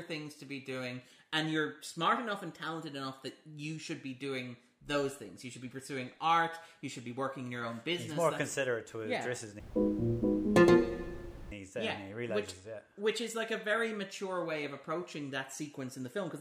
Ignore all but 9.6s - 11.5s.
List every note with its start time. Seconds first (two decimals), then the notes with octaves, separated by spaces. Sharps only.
9.75 G#3 D#4 F#4 B4
9.98 A#2
10.22 G#3 D#4 F#4 B4
10.45 G#3
10.56 F3
10.68 F3 B3 F#4 A#4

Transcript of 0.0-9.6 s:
things to be doing and you're smart enough and talented enough that you should be doing those things. You should be pursuing art, you should be working in your own business. He's more That's- considerate to address his Yeah.